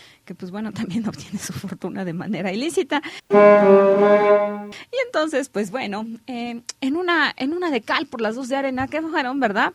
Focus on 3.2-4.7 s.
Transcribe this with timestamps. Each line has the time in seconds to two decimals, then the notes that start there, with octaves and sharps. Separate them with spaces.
3.32 G#3
3.64 G3
3.96 G#3